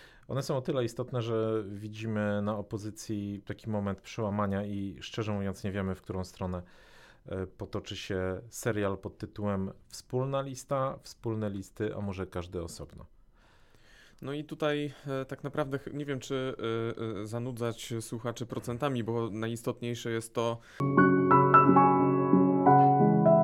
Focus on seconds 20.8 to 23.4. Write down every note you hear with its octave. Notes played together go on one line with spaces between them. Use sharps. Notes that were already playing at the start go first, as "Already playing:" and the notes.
Already playing: C#3 F#3 C#4 C#6
F#3 C#4 C#6 F#6
C#3 B5 E6
B5 E6
F#3 C#4
G#5 C#6
C#3
F#3 C#4
C#3 F#5 B5
E3 G#3
E5